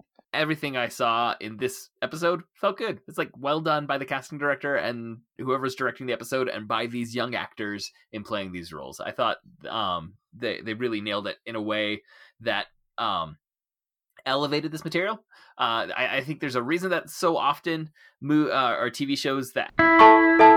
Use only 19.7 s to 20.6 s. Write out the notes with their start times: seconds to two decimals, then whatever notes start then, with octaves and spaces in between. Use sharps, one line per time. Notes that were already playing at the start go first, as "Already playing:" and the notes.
19.79 E4
19.99 A4 E5 A5 C#6
20.39 A4 E5 A5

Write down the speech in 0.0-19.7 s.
everything I saw in this episode felt good. It's like well done by the casting director and whoever's directing the episode, and by these young actors in playing these roles. I thought um, they they really nailed it in a way that um, elevated this material. Uh, I, I, think there's a reason that so often mo- uh, TV shows that